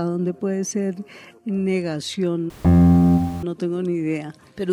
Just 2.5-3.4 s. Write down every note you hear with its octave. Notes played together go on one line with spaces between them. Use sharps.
F2